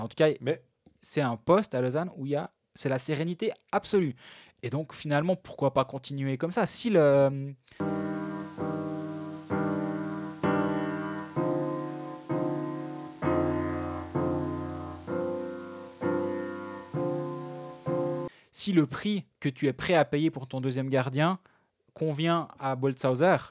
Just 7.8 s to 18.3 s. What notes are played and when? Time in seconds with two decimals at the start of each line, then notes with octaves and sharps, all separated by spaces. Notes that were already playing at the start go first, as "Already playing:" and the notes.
Already playing: G2 D#3 G3
8.58 G2 D#3 G3
9.50 G2 D#3 G3 D4
10.43 G2 D#3 G3 D4
11.36 D3 F3 C4 D#4
12.29 D3 F3 C4 D#4
13.22 F2 D3 F3 C4 D#4
14.15 F2 D3 F3 C4 D#4
15.08 G2 F3 C4
16.01 G2 F3 C4
16.94 D3 F3 C4
17.86 D3 F3 C4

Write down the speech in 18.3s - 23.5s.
si le prix que tu es prêt à payer pour ton deuxième gardien convient à Boltzhauser,